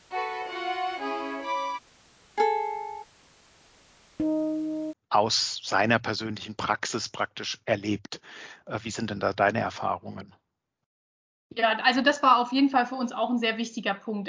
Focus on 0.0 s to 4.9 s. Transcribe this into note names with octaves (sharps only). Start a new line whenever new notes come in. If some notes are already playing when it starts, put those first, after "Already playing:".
F#4 A4 B4
F4 F#4 F#5
C#4 E4 G#4
C#5 B5 D6
G#4 A4
D#4